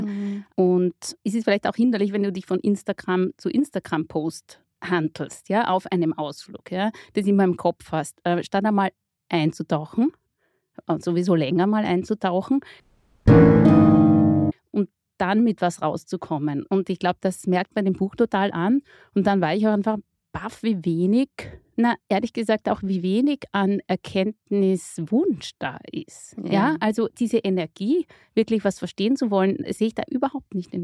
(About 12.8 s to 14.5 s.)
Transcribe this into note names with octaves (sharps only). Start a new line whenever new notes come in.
A2 D3 E3 C#4 A#4
G2 D#4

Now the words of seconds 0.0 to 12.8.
Mhm. Und es ist vielleicht auch hinderlich, wenn du dich von Instagram zu Instagram-Post handelst, ja, auf einem Ausflug, ja, das immer im Kopf hast, äh, statt einmal einzutauchen, äh, sowieso länger mal einzutauchen